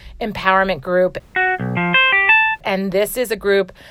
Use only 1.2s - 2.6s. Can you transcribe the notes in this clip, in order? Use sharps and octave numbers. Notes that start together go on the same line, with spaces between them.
F#4
B1
F3
C5
G4
A5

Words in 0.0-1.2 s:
Empowerment Group.